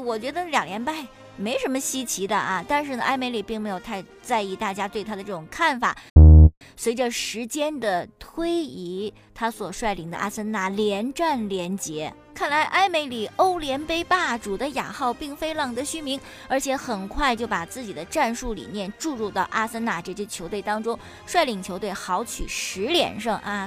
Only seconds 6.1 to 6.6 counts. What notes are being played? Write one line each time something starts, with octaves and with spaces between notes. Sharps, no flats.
D#2